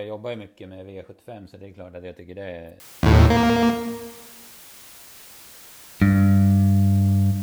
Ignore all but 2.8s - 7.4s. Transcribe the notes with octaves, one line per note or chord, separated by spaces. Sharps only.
D#2 A2
A#3
G2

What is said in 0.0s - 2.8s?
Jag jobbar ju mycket med V75 så det är klart att jag tycker det är,